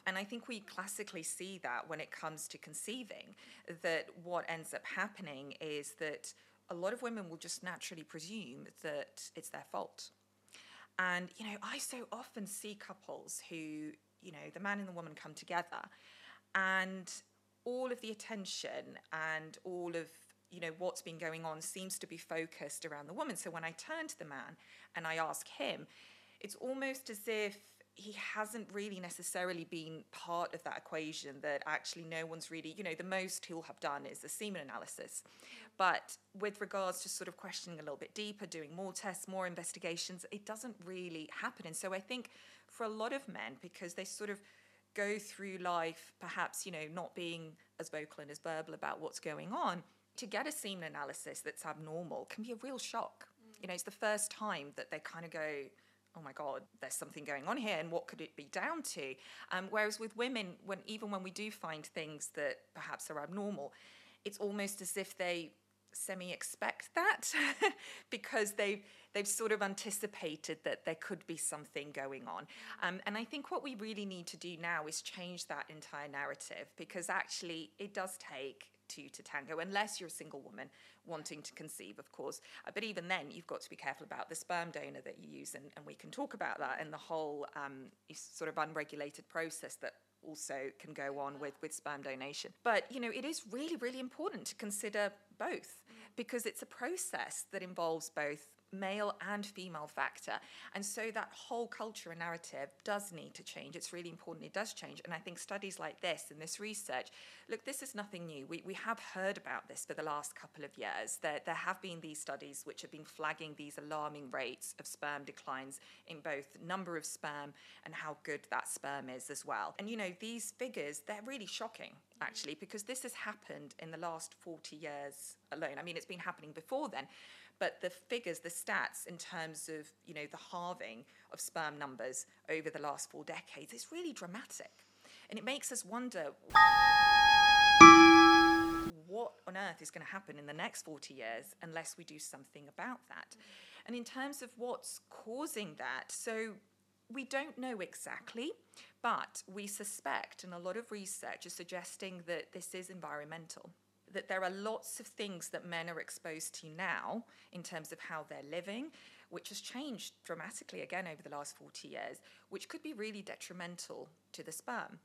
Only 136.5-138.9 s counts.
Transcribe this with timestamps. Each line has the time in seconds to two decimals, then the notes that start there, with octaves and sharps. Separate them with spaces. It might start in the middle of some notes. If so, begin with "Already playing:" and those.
136.55 G#5 A5 D#6 A#6
137.81 E4 D6 E6